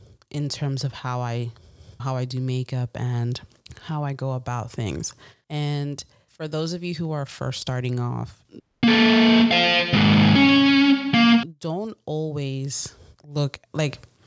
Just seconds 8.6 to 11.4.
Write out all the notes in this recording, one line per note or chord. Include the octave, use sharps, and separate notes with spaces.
A#3 A4
C5 F5
D#2 G#2
C#4
A#3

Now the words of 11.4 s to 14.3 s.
don't always look like